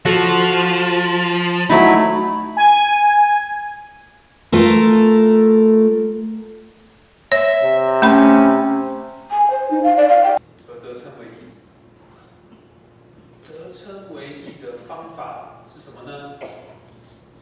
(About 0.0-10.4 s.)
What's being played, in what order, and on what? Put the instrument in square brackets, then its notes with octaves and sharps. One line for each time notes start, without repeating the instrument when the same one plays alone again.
[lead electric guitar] F3 [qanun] F#4 A4
[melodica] F#3 E4 B5 [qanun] A3 D#4
[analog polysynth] G#5
[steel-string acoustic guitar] A3 F4 A4 A#4
[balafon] C#5 [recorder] E5
[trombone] C3
[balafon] A3 B5 [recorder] C#4
[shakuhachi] G#5
C5
D#4
F5
D5
F5
G5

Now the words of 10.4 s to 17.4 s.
而得称为义。得称为义的方法是什么呢？